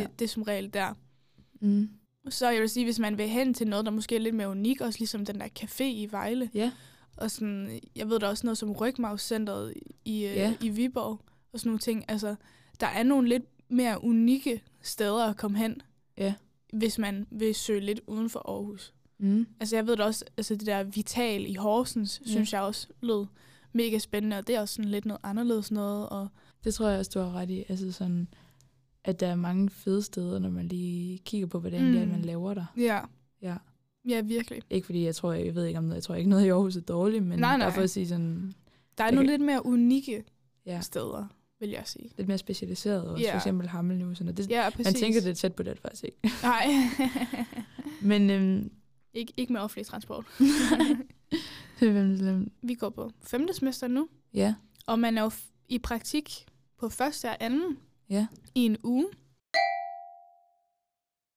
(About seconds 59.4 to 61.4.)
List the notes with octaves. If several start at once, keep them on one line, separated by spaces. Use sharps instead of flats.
E5 F5 G5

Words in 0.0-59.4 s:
ja. det er som regel der. Mm. Så jeg vil sige, hvis man vil hen til noget, der måske er lidt mere unik, også ligesom den der café i Vejle, Ja. Og sådan, jeg ved der er også noget som Rygmavscenteret i, Ja. ja. i Viborg, og sådan nogle ting. Altså, der er nogle lidt mere unikke steder at komme hen, Ja. hvis man vil søge lidt uden for Aarhus. Mm. Altså, jeg ved da også, altså det der Vital i Horsens, Ja. synes jeg også lød mega spændende, og det er også sådan lidt noget anderledes noget, og Det tror jeg også, du har ret i. Altså sådan, at der er mange fede steder, når man lige kigger på, hvad det egentlig er, Mm. man laver der. ja, Ja. Ja, virkelig. Ikke fordi jeg tror, jeg, ved ikke om noget, jeg tror ikke noget i Aarhus er dårligt, men Nej, nej. at sige sådan, Der er nogle kan- lidt mere unikke ja, steder, vil jeg sige. lidt mere specialiseret. Også Ja. for eksempel Hammel nu. Sådan, og det, Ja, præcis. man tænker, det er tæt på det, faktisk ikke. Nej. Men øhm, ikke, ikke med offentlig transport. det er Vi går på femte semester nu, ja, og man er jo i praktik på første og anden ja, i en uge,